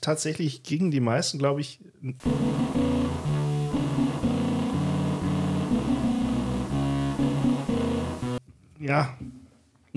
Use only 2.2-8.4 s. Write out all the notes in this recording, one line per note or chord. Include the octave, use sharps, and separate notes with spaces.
D#2 C#3 A3 B3
A3 B3
A#3 C4
E2 C#3 B3 C#4
D2 D3
D#2 C4 D4
C#3
B3 C#4
F#2 D3 A#3 C4
F#2 D3
F#2 D3
C#2 B2 A3 B3
B3 C#4
A#3 C4
C2 B2
C#2 C#3
D2 C#3 B3 C#4
B3 C#4
E2 C3 A#3 C4
B2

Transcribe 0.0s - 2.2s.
Tatsächlich gingen die meisten, glaube ich,